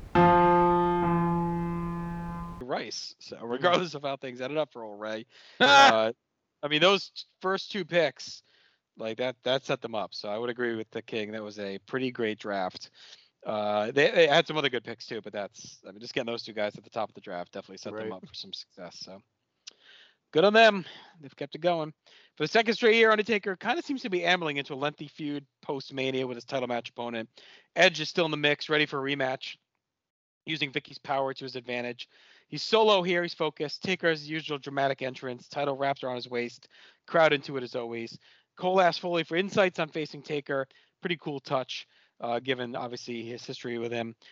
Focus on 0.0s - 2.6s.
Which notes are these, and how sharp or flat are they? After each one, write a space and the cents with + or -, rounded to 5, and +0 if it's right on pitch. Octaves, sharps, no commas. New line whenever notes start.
F3 +0
F3 -40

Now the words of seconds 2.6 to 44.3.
Rice. So regardless of how things ended up for old Ray, uh, I mean those first two picks, like that, that set them up. So I would agree with the King. That was a pretty great draft. Uh, they, they had some other good picks too, but that's I mean just getting those two guys at the top of the draft definitely set them up for some success. So good on them. They've kept it going. For the second straight year, Undertaker kind of seems to be ambling into a lengthy feud post Mania with his title match opponent. Edge is still in the mix, ready for a rematch, using Vickie's power to his advantage. He's solo here. He's focused. Taker has his usual dramatic entrance. Title wrapped around his waist. Crowd into it as always. Cole asks Foley for insights on facing Taker. Pretty cool touch, uh, given obviously his history with him.